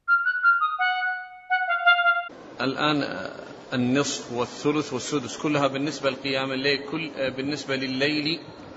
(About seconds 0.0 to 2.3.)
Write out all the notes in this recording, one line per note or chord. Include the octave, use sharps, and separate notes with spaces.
F6
F#6
F6
D#6
F#5
F#5
F5
F5
F5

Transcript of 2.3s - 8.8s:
الآن النصف والثلث والسدس كلها بالنسبة لقيام الليل كل بالنسبة لليل